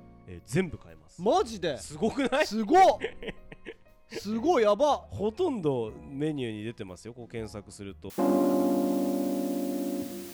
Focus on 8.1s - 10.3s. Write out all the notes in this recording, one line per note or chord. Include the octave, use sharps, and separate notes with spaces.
G3 B3 C#4 D4 F4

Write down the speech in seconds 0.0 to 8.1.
えー全部買えます。マジで？すごくない？すごっすごいやば。ほとんどメニューに出てますよこう検索すると。